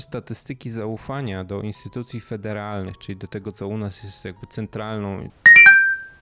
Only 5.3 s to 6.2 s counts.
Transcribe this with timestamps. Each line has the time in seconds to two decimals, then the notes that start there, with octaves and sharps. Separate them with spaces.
5.46 A#6
5.56 D7
5.66 G6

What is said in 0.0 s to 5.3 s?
statystyki zaufania do instytucji federalnych, czyli do tego, co u nas jest jakby centralną,